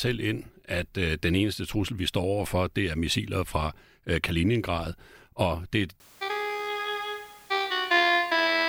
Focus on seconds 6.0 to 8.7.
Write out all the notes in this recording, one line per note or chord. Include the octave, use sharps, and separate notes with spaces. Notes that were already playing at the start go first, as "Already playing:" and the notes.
G4
G#4
G4
F#4
F4
E4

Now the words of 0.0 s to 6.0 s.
selv ind, at øh, den eneste trussel, vi står overfor, det er missiler fra øh, Kaliningrad, og det,